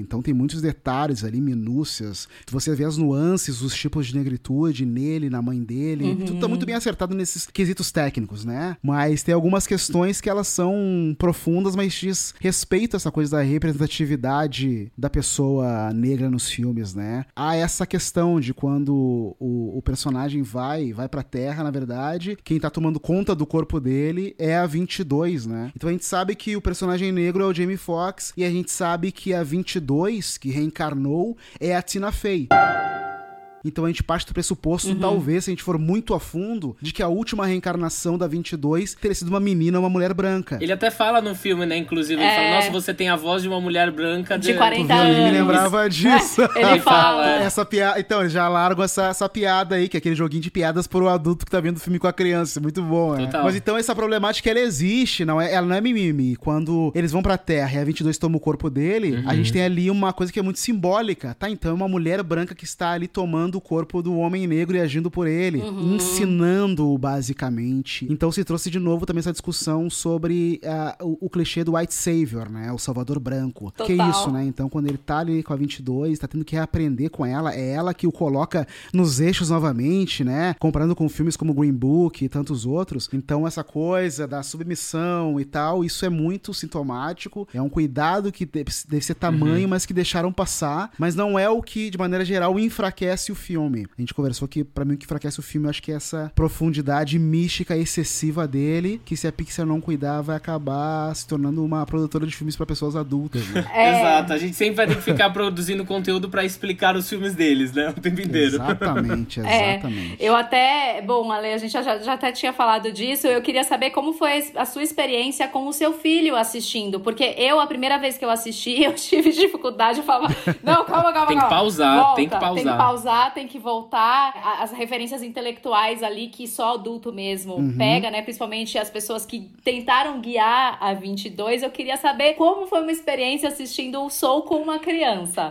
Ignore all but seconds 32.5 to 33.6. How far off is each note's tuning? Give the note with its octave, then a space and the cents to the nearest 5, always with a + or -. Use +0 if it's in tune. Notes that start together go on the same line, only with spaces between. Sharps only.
G4 +0 F5 -10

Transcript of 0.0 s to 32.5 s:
Então tem muitos detalhes ali, minúcias. Você vê as nuances, os tipos de negritude nele, na mãe dele. Tudo tá muito bem acertado nesses quesitos técnicos, né? Mas tem algumas questões que elas são profundas, mas diz respeito a essa coisa da representatividade da pessoa negra nos filmes, né? Há essa questão de quando o, o personagem vai, vai pra Terra, na verdade, quem tá tomando conta do corpo dele é a 22, né? Então a gente sabe que o personagem negro é o Jamie Foxx e a gente sabe que a 22, que reencarnou, é a Tina Fey.